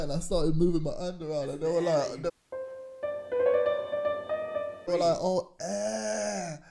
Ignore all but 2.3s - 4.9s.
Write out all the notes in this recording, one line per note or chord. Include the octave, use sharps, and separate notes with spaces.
C5
D5
B4
C5
C#5
D5
D5
D5
D5
D#5
D5